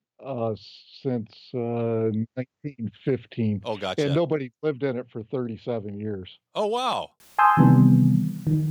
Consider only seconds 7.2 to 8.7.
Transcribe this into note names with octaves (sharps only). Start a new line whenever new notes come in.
G#5 A5 C6 D#6 E6 G6
C3 D#3 E3 G3 B3
D#3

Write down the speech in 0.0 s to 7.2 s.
uh, since uh, 1915. Oh, gotcha. And nobody lived in it for 37 years. Oh, wow.